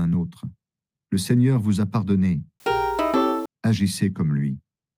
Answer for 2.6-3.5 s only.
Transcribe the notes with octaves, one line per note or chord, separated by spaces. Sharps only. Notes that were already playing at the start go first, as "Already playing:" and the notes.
A#1 G4 G#4 A#4 G5
D#4 E4
C4 E4 G4 A4 C#5